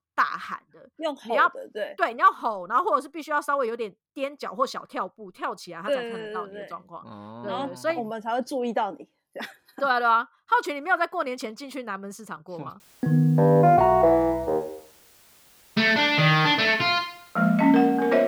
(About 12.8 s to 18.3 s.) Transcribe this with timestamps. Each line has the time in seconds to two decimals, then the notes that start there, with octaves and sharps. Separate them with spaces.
13.03 D#3 B3
13.37 G2
13.63 F4
13.78 B1 F#4 E5 A#5
14.03 E3
14.47 D#2
15.77 A3
15.96 D4
16.18 D#3
16.45 D4
16.58 A3
16.80 F4
17.35 F3 G#3 A#3
17.59 A#3 C#4 D#5
17.74 A#4 F#5
17.99 B3 A#4
18.11 F4 C5 C#5 D#5 E5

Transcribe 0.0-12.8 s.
大喊的，用吼的，对对，你要吼，然后或者是必须要稍微有点踮脚或小跳步跳起来，他才看得到你的状况。哦然后所以我们才会注意到你。对啊，对啊。浩群，你没有在过年前进去南门市场过吗？